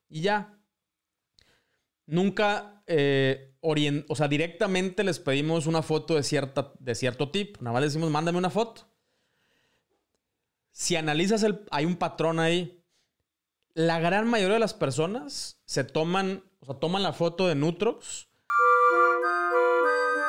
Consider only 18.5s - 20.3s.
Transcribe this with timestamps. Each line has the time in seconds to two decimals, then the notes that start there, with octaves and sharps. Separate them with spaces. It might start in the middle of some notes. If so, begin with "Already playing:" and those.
Already playing: D6 F6
18.59 B4
18.90 F4
19.21 F4 D#6 G6
19.52 B4 D6 F6
19.83 D4 D#6 G6
20.14 D4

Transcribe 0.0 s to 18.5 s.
Y ya. Nunca, eh, o sea, directamente les pedimos una foto de, cierta, de cierto tipo. Nada más les decimos, mándame una foto. Si analizas el, hay un patrón ahí. La gran mayoría de las personas se toman, o sea, toman la foto de Nutrox